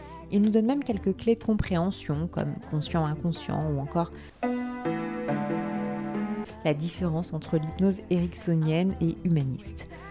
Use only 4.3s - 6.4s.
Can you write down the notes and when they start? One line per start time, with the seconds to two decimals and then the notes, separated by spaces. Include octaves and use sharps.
4.43 B3
4.85 E3 A3
5.28 D3 G#3
5.50 E3
5.71 G#3
6.14 G#3 A3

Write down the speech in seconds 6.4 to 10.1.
la différence entre l'hypnose ericksonienne et humaniste.